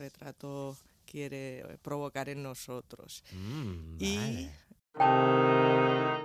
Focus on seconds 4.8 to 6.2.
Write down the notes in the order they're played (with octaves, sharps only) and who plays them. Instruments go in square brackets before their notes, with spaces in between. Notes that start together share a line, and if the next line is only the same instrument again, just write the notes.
[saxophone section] A2 D#4 [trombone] C3 [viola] D#3 [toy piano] G5 A5